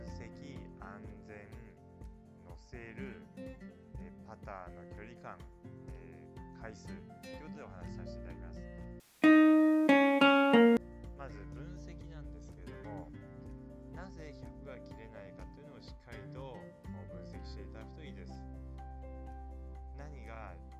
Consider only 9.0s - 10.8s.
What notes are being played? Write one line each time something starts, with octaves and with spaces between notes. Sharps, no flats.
D#4
C#4
C#4
A#3